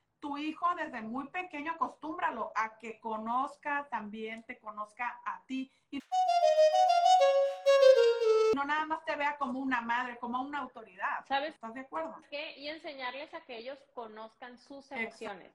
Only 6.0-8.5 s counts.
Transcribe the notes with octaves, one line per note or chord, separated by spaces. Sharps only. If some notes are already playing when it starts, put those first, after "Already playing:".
F#5
F5
D#5
D#5
F#5
F5
F#5
C#5
C#5
C5
A#4
A#4
A4